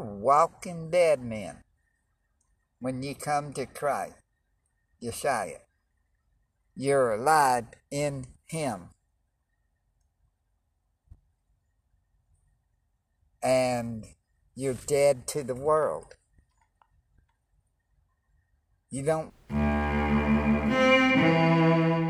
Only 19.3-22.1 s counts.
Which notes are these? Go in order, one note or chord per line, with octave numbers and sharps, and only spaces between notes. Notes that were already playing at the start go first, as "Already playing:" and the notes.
D2
C4
E3